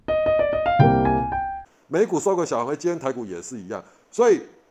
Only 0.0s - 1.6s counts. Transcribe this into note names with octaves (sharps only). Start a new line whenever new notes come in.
D#5
D#5
D5
D#5
F5
C2 C3 G3 A#3 G5
G#5
G5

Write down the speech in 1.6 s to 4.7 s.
美股收个小红黑，今天台股也是一样。所以